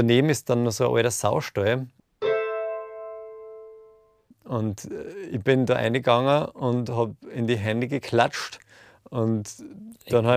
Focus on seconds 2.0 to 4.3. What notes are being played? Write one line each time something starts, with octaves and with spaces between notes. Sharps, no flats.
A4 C5 E5